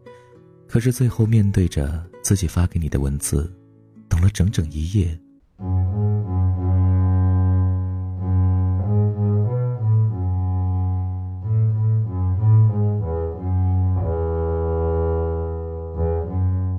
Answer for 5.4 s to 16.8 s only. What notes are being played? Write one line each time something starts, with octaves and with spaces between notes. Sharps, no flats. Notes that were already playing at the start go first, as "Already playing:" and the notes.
F#2
G#2
F#2
F#2
F#2
G#2
G#2
B2
A2
F#2
A2
A2
F#2
A2
G#2
E2
F#2
E2
E2
F#2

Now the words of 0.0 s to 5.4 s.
可是最后面对着自己发给你的文字，等了整整一夜，